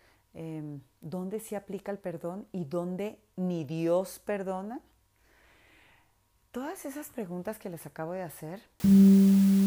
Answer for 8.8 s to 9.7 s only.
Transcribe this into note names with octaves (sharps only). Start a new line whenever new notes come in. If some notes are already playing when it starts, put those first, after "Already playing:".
G3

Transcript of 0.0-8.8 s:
Em, ¿Dónde se aplica el perdón y dónde ni Dios perdona? Todas esas preguntas que les acabo de hacer